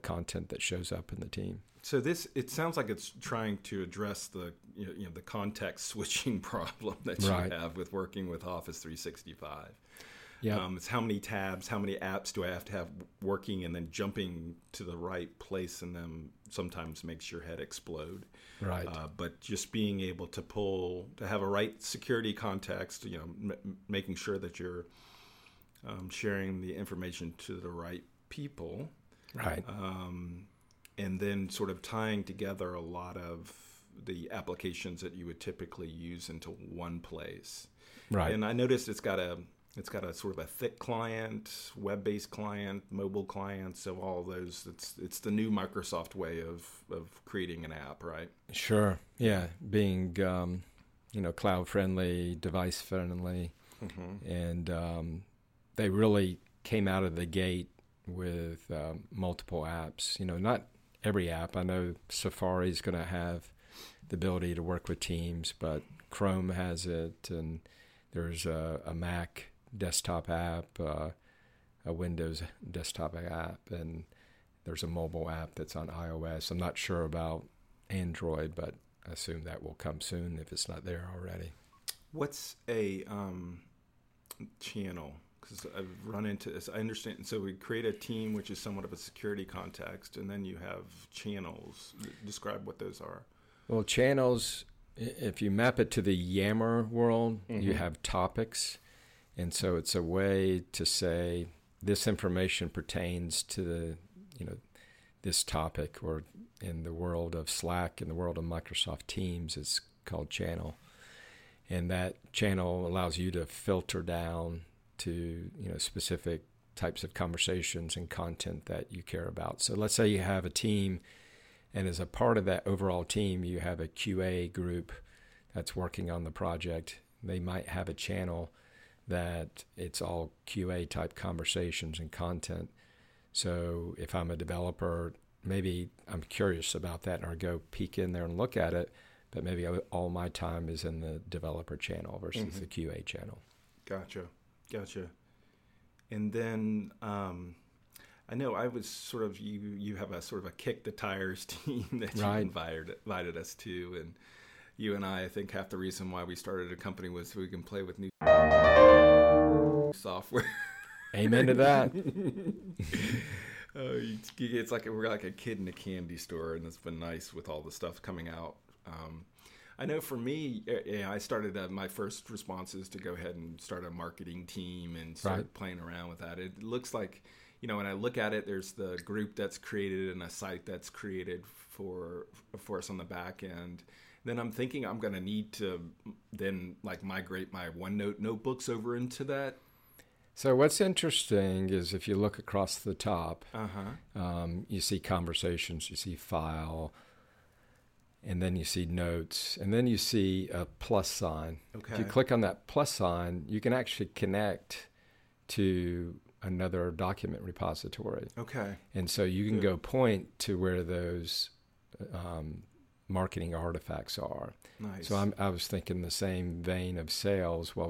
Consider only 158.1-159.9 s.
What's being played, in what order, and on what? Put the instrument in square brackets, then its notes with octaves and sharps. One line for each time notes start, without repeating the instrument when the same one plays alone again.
[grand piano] D#2
D#5
D#2
D#5
D#2
D5
D#3 C5
D#2 D5
D#2
D#3
D3
D3